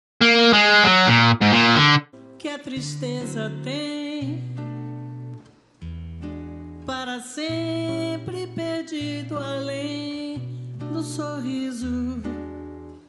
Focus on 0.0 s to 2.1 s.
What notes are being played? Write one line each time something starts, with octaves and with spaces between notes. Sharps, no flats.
A#3
G#3
F#3
A#2
G#2
A#2
D3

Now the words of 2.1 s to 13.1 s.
que a tristeza tem para sempre perdido além do sorriso